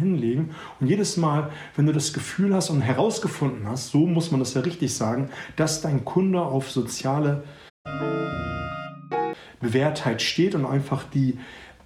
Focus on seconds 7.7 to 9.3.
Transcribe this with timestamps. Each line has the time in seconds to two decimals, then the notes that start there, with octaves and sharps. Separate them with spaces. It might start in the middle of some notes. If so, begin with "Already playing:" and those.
7.86 G#1 D3 C4 C#4 D#5 F5
8.00 F3 E4 A4 D5
8.32 B1 E2 A#2
8.72 D#6
9.11 G#3 E4 F#4 A#4 F#5 G#5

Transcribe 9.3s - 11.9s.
Bewährtheit steht und einfach die